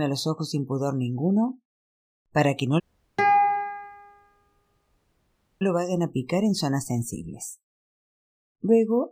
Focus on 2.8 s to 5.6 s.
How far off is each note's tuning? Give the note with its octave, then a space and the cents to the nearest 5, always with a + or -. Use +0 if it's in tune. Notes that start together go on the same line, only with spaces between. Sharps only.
G#4 -35